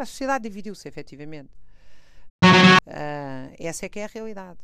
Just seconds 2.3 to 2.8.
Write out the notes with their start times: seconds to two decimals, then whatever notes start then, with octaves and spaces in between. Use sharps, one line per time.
2.43 F#3
2.53 F#3
2.63 F#3